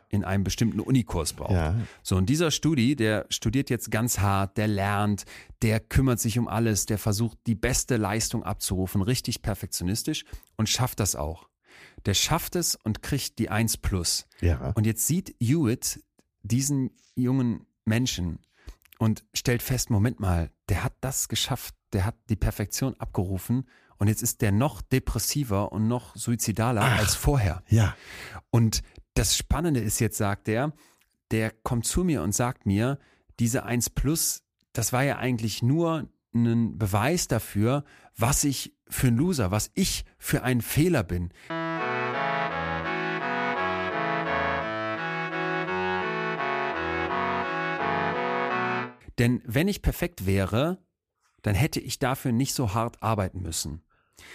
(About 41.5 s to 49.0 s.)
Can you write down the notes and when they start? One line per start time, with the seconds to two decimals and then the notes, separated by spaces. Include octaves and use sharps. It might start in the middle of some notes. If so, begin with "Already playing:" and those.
Already playing: E3 E4
41.76 B2 A3 F#4
42.12 C#3 E3 A3 C#4
42.47 E2 E3 C#4
42.82 E3 A3 C#4 F#4
43.17 C#3 F#3 B3 F#4
43.53 F#2 F#3 C#4 E4
43.89 C#3 E3 A3
44.24 E2 C#3 A3 C#4
44.59 A2 A3 E4
44.94 E3 C#4 F#4
45.29 E3 C#4 F#4
45.65 F#2 F#3 C#4 F#4
46.00 E3 A3 F#4
46.35 C#3 A3 F#4
46.70 E2 E3 C#4 F#4
47.06 F#2 C#3 F#3 B3
47.41 E3 C#4 F#4
47.76 F#2 C#3 E3 A3
48.12 C#3 F#3 B3
48.48 B2 F#3 A3 F#4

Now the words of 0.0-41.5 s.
in einem bestimmten Unikurs braucht. Ja. So, und dieser Studi, der studiert jetzt ganz hart, der lernt, der kümmert sich um alles, der versucht, die beste Leistung abzurufen, richtig perfektionistisch und schafft das auch. Der schafft es und kriegt die 1 plus. Ja. Und jetzt sieht Hewitt diesen jungen Menschen und stellt fest, Moment mal, der hat das geschafft, der hat die Perfektion abgerufen und jetzt ist der noch depressiver und noch suizidaler Ach, als vorher. Ja. Und das Spannende ist jetzt, sagt er, der kommt zu mir und sagt mir, diese 1 Plus, das war ja eigentlich nur ein Beweis dafür, was ich für ein Loser, was ich für ein Fehler bin.